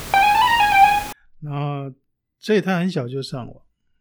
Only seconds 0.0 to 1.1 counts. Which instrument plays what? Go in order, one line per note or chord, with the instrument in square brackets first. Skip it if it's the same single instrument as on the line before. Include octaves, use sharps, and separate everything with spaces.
[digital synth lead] G5
G#5
A5
B5
A#5
G#5
G5
G#5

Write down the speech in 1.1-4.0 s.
然后所以他很小就上网。